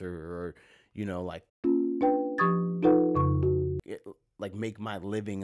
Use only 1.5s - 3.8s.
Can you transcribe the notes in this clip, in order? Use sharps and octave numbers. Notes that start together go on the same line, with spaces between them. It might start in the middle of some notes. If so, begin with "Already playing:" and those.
A#3 C#4 F4
D4 B4 G5
F3 G4 C#6 D#6 G#6 A6
D#4 F4 A4 B4 F#5
F2 C#3 C#6
F#4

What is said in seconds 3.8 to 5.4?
it, like make my living